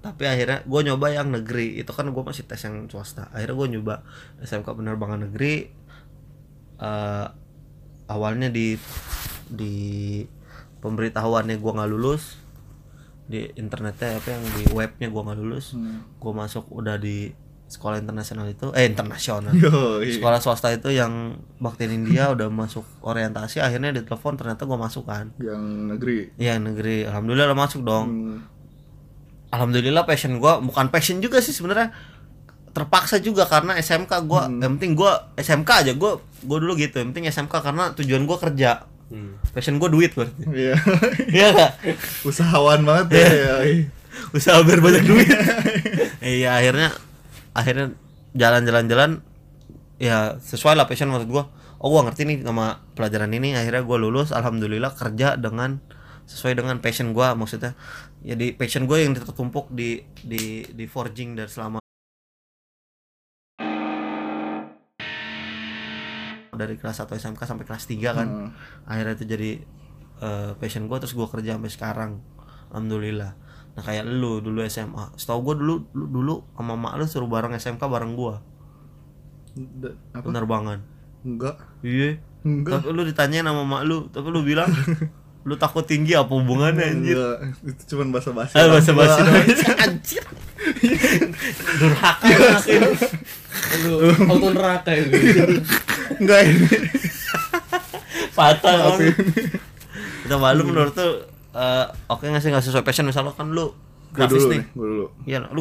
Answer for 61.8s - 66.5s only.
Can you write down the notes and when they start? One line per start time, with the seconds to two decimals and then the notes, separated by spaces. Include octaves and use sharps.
63.60 A2 D#3
65.00 A3 D#4